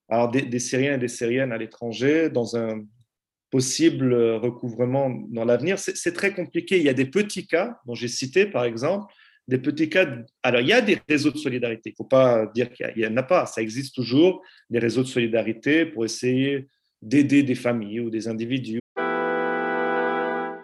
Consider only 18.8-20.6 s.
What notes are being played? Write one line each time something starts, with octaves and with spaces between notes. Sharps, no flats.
F3 A3 B3 E4 G4 B4